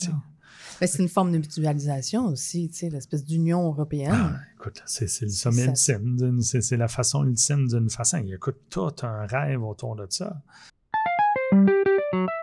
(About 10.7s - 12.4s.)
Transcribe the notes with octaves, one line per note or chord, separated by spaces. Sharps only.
A5
F5
G#5
C5
G3
G4
G4
D5
F#3
E5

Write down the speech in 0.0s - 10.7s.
tu sais. Non. Mais c'est une forme de mutualisation aussi, tu sais, l'espèce d'union européenne. Ah, écoute, c'est le sommet Ça- ultime, c'est la façon ultime d'une façon. Il y a tout un rêve autour de ça.